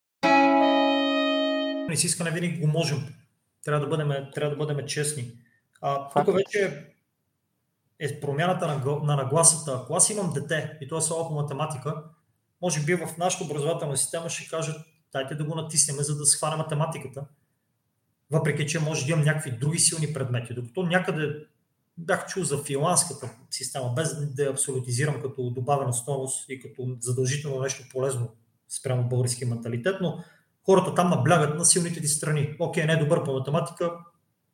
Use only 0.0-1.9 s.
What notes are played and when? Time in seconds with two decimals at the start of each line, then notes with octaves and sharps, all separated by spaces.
0.23 C#4 E4 G#5
0.60 D#5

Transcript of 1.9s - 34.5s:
ни си иска, не винаги го можем. Трябва да бъдем, трябва да бъдем честни. А, тук вече е промяната на, на нагласата. Ако аз имам дете и то е само по математика, може би в нашата образователна система ще кажат, дайте да го натиснем, за да схване математиката. Въпреки, че може да имам някакви други силни предмети. Докато някъде бях чул за финландската система, без да я абсолютизирам като добавена стойност и като задължително нещо полезно спрямо българския менталитет, но хората там наблягат на силните ти страни. Окей, не е добър по математика,